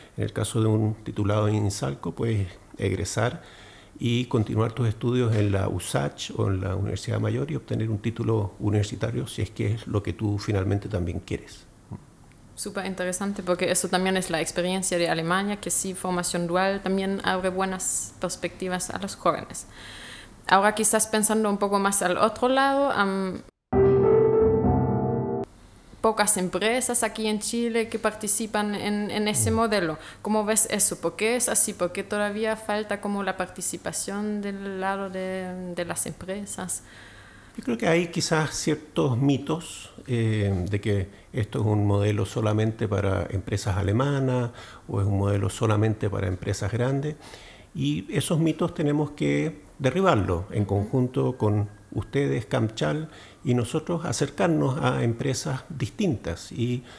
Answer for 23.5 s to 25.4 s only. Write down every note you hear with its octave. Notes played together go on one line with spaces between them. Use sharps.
C2 G4
A#2
A4
A#2
A4
C2
C2
A#2
A#2